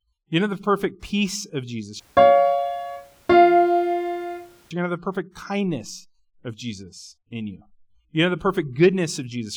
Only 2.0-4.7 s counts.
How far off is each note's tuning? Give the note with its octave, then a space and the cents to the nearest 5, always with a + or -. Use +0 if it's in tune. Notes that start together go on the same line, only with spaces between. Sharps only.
C#5 +20 F5 +0
F4 +0 F5 -15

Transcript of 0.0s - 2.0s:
You're going to have the perfect peace of Jesus.